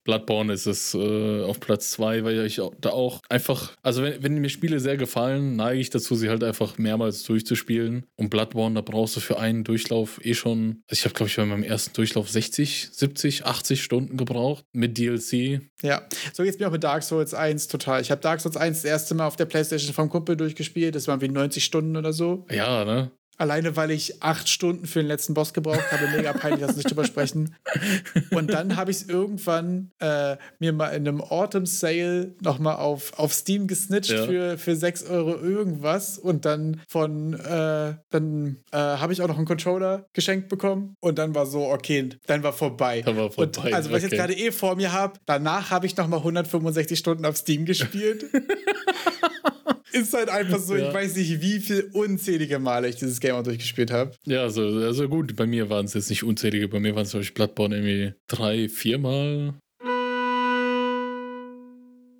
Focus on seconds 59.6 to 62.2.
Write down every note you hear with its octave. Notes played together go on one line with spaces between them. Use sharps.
B3 B4